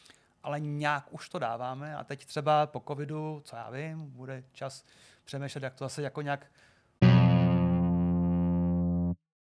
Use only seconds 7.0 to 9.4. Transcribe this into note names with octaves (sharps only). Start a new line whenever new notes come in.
F2 B2 F#3